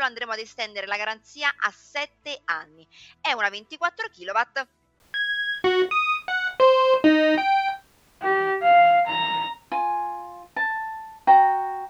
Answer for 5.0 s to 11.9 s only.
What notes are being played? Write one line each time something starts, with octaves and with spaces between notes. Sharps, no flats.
G#6
F#4
D#6
F#5
C5
D#4
G5
G4
F5
A#5
F4 G#5
A5
F#4 G5 A#5